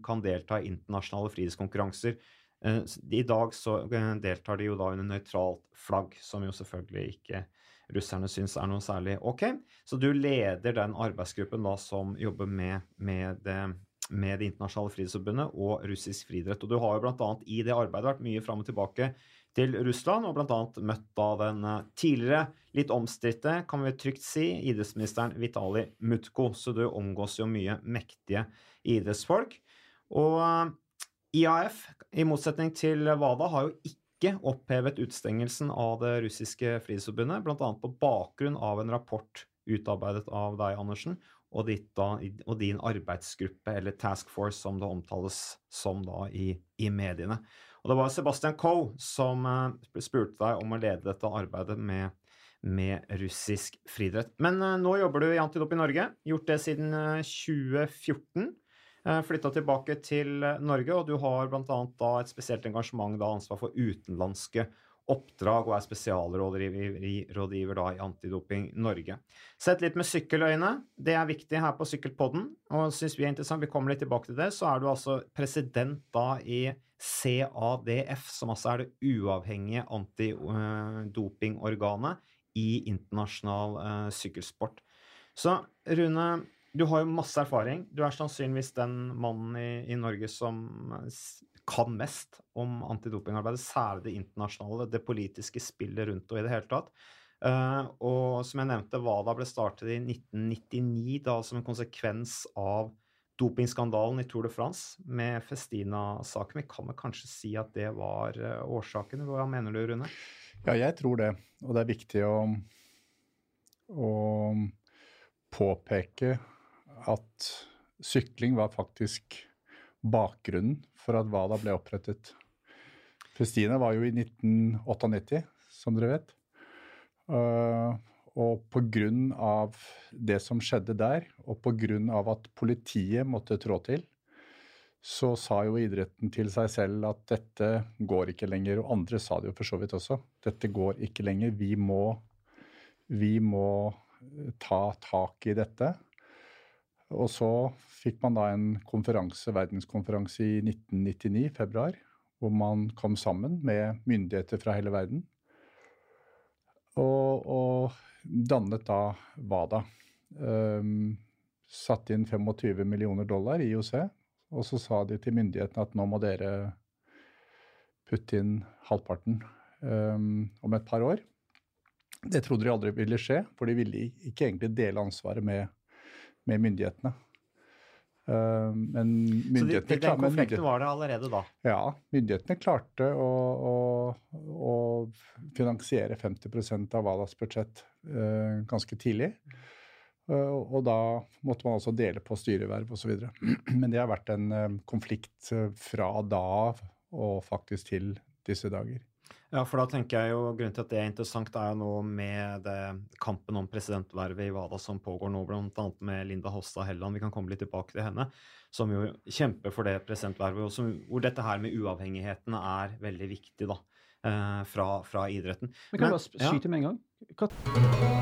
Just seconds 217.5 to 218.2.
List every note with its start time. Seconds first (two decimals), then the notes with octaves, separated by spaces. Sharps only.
217.66 C#3
217.75 B2
217.84 G#2
217.92 G#3
218.02 B3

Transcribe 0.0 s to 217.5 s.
kan delta i internasjonale friidrettskonkurranser. Eh, I dag så eh, deltar de jo da under nøytralt flagg, som jo selvfølgelig ikke russerne syns er noe særlig ok. Så du leder den arbeidsgruppen da som jobber med, med det med Det internasjonale friidrettsforbundet og russisk friidrett. Og du har jo bl.a. i det arbeidet vært mye fram og tilbake til Russland, og bl.a. møtt da den eh, tidligere, litt omstridte, kan vi trygt si, idrettsministeren Vitali Mutko. Så du omgås jo mye mektige idrettsfolk. Og eh, IAF, i motsetning til WADA, har jo ikke opphevet utstengelsen av det russiske Friidrettsforbundet, bl.a. på bakgrunn av en rapport utarbeidet av deg, Andersen, og, ditt, og, din arbeidsgruppe, eller task force, som det omtales som da i, i mediene. Og det var Sebastian Coe som uh, spurte deg om å lede dette arbeidet med, med russisk friidrett. Men uh, nå jobber du i Antidop i Norge, gjort det siden uh, 2014. Uh, Flytta tilbake til Norge, og du har bl.a. et spesielt engasjement, da ansvar for utenlandske oppdrag og er spesialrådgiver da i Antidoping Norge. Sett litt med sykkeløyne. Det er viktig her på Sykkelpodden, og syns vi er interessant, vi kommer litt tilbake til det, så er du altså president da i CADF, som altså er det uavhengige antidopingorganet i internasjonal uh, sykkelsport. Så Rune, du har jo masse erfaring. Du er sannsynligvis den mannen i, i Norge som kan mest om antidopingarbeidet, særlig det internasjonale, det politiske spillet rundt og i det hele tatt. Uh, og som jeg nevnte, WADA ble startet i 1999, da som en konsekvens av dopingskandalen i Tour de France med Festina-saken. Vi kan vel kanskje si at det var uh, årsaken? Hva mener du, Rune? Ja, jeg tror det. Og det er viktig å, å påpeke at sykling var faktisk bakgrunnen for at WADA ble opprettet. Festina var jo i 1998, som dere vet. Uh, og pga. det som skjedde der, og pga. at politiet måtte trå til, så sa jo idretten til seg selv at dette går ikke lenger. Og andre sa det jo for så vidt også. Dette går ikke lenger. Vi må, vi må ta tak i dette. Og så fikk man da en konferanse, verdenskonferanse i 1999, februar, hvor man kom sammen med myndigheter fra hele verden. Og, og dannet da WADA. Um, satte inn 25 millioner dollar i IOC, og så sa de til myndighetene at nå må dere putte inn halvparten um, om et par år. Det trodde de aldri ville skje, for de ville ikke egentlig dele ansvaret med med myndighetene. Uh, men Så de, myndighetene, den konflikten var det allerede da? ja, myndighetene klarte å, å, å finansiere 50% av Walas budsjett eh, ganske tidlig. Eh, og da måtte man også dele på styreverv osv. Men det har vært en eh, konflikt eh, fra da av og faktisk til disse dager. Ja, for da tenker jeg jo grunnen til at det er interessant, er jo nå med det kampen om presidentvervet i WADA som pågår nå, bl.a. med Linda Hofstad Helleland, vi kan komme litt tilbake til henne, som jo kjemper for det presidentvervet, og som, hvor dette her med uavhengigheten er veldig viktig da, eh, fra, fra idretten. Men kan jeg Men- bare skyte med en gang? Hva